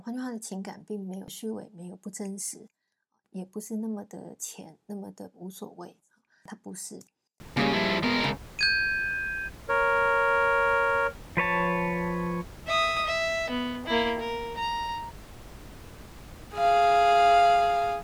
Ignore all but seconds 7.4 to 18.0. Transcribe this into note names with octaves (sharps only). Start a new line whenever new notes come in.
A#2 C#3 G3 G#3
F3 E4
B2 G#3 A#4
C#3
G6 G#6 D#7
A#4 C#5
F3 B4 C#5 A5
E5 D#6
E5
B3
A#3 E4
A#4
A#5
G#4 F5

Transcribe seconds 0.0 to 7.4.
换句话说，的情感并没有虚伪，没有不真实，也不是那么的浅，那么的无所谓。他不是。